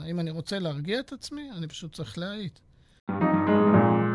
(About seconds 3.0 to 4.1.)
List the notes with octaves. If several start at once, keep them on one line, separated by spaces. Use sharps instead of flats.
G2
F2 D#4
G2
G2 G#3
G#2
G2
F2 A#2